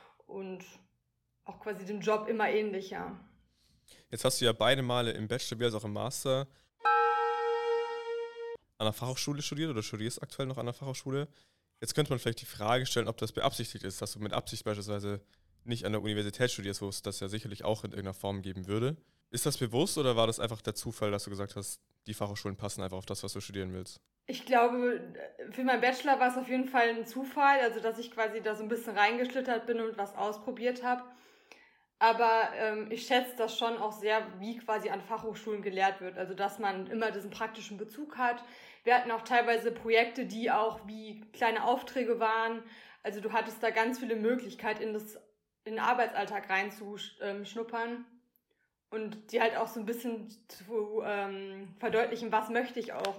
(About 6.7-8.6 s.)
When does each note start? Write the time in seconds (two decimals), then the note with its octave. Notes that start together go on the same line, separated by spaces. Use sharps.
6.85 A#4 G#5 E6 G6